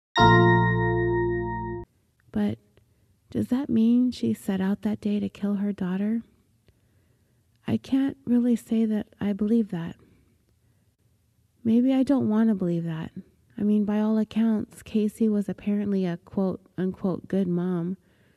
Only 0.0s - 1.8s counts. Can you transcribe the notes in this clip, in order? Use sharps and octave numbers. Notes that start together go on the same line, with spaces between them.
A#1 A3 F4 A#5 A#6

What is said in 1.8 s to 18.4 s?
But does that mean she set out that day to kill her daughter? I can't really say that I believe that. Maybe I don't want to believe that. I mean, by all accounts, Casey was apparently a quote unquote good mom,